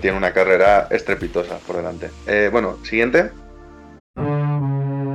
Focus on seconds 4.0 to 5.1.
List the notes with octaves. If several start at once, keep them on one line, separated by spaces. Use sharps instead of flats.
D3
C#3